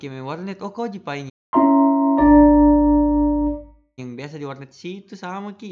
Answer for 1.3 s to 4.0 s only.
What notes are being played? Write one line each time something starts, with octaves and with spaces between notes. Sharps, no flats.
C#4 E4 E5 A#5 C6
G#1 D4 D5 A#5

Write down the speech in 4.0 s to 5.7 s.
yang biasa di warnet situ sama ki.